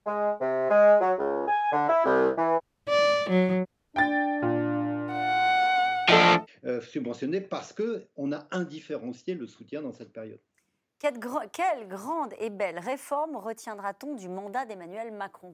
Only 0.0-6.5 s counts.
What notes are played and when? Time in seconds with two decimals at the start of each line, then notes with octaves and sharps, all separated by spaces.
0.06 G#3
0.40 C3
0.70 G#3
1.01 F#3
1.18 C#2
1.48 G#5
1.72 D3
1.89 E4
2.05 C2
2.37 E3
2.89 D5
3.30 F#3
3.96 D4 G5 A6
4.42 A#2
5.12 F#5
6.09 E3 F3 A3 D4 A4 D#5 A5